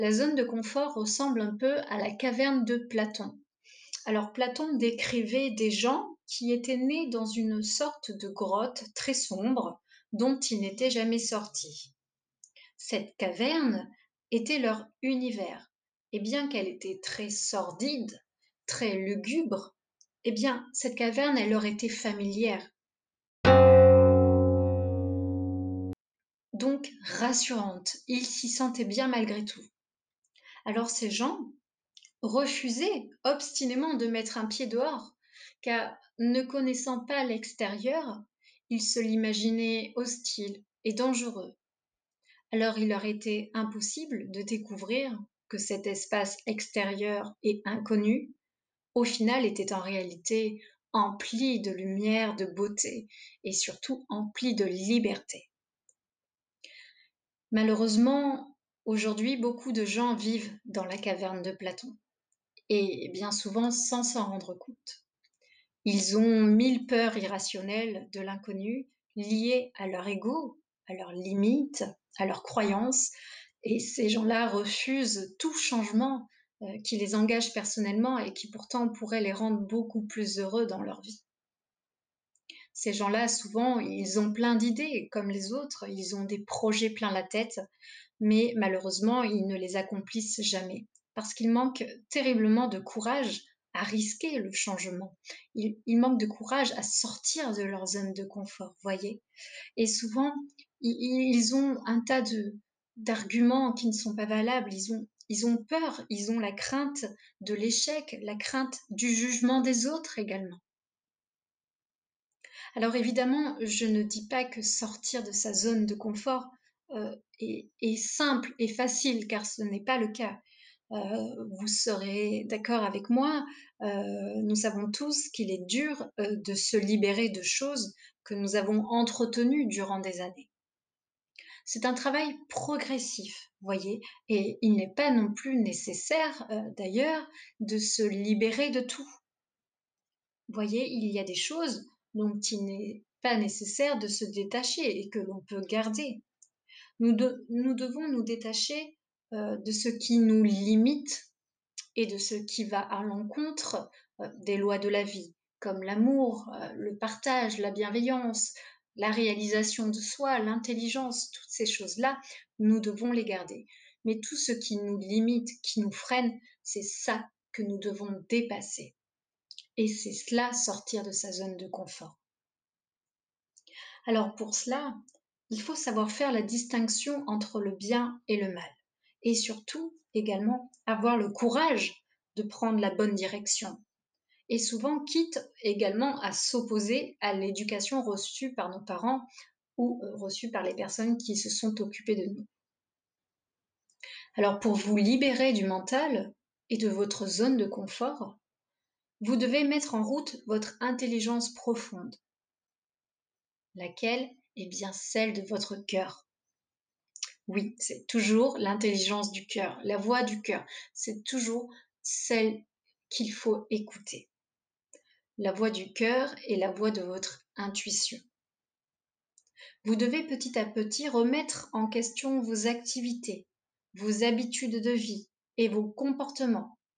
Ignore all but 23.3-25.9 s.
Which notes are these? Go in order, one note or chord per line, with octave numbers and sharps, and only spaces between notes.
F#2 C4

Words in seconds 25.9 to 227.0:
donc rassurante. Ils s'y sentaient bien malgré tout. Alors ces gens, refusait obstinément de mettre un pied dehors, car ne connaissant pas l'extérieur, ils se l'imaginaient hostile et dangereux. Alors il leur était impossible de découvrir que cet espace extérieur et inconnu, au final, était en réalité empli de lumière, de beauté et surtout empli de liberté. Malheureusement, aujourd'hui, beaucoup de gens vivent dans la caverne de Platon et bien souvent sans s'en rendre compte. Ils ont mille peurs irrationnelles de l'inconnu liées à leur ego, à leurs limites, à leurs croyances, et ces gens-là refusent tout changement euh, qui les engage personnellement et qui pourtant pourrait les rendre beaucoup plus heureux dans leur vie. Ces gens-là, souvent, ils ont plein d'idées comme les autres, ils ont des projets plein la tête, mais malheureusement, ils ne les accomplissent jamais parce qu'il manque terriblement de courage à risquer le changement. Ils, manquent de courage à sortir de leur zone de confort, voyez. Et souvent, ils, ont un tas de d'arguments qui ne sont pas valables. Ils ont ils ont peur, ils ont la crainte de l'échec, la crainte du jugement des autres également. Alors évidemment, je ne dis pas que sortir de sa zone de confort euh, est, simple et facile, car ce n'est pas le cas. Euh, vous serez d'accord avec moi, euh, nous savons tous qu'il est dur de se libérer de choses que nous avons entretenues durant des années. C'est un travail progressif, voyez, et il n'est pas non plus nécessaire, d'ailleurs, de se libérer de tout. Voyez, il y a des choses dont il n'est pas nécessaire de se détacher et que l'on peut garder. Nous, devons nous détacher euh, de ce qui nous limite et de ce qui va à l'encontre euh, des lois de la vie, comme l'amour, euh, le partage, la bienveillance, la réalisation de soi, l'intelligence, toutes ces choses-là, nous devons les garder. Mais tout ce qui nous limite, qui nous freine, c'est ça que nous devons dépasser. Et c'est cela sortir de sa zone de confort. Alors pour cela, il faut savoir faire la distinction entre le bien et le mal. Et surtout, également, avoir le courage de prendre la bonne direction. Et souvent, quitte également à s'opposer à l'éducation reçue par nos parents ou euh, reçue par les personnes qui se sont occupées de nous. Alors pour vous libérer du mental et de votre zone de confort, vous devez mettre en route votre intelligence profonde, laquelle est bien celle de votre cœur. Oui, c'est toujours l'intelligence du cœur, la voix du cœur. C'est toujours celle qu'il faut écouter. La voix du cœur est la voix de votre intuition. Vous devez petit à petit remettre en question vos activités, vos habitudes de vie et vos comportements.